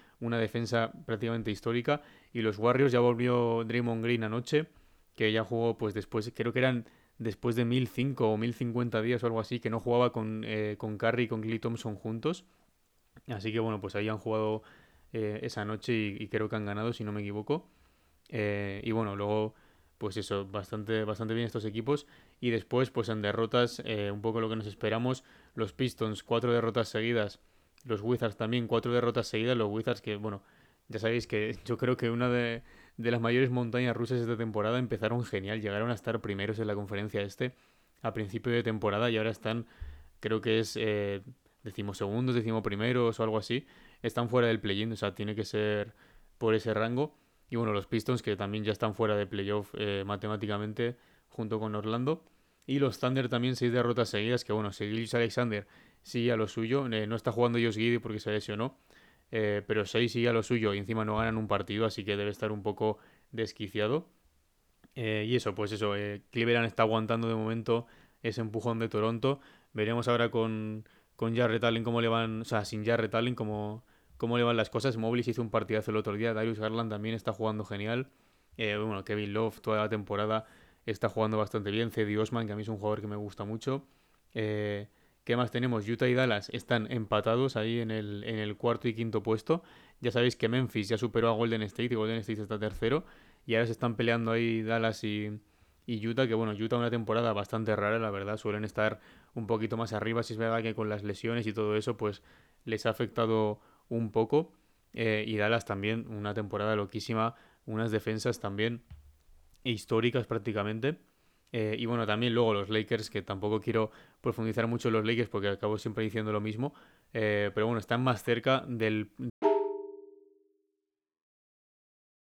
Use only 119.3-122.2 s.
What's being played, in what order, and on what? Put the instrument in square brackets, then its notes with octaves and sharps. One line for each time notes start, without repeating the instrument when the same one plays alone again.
[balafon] D#4 G4 G#4 E5 A5 A#5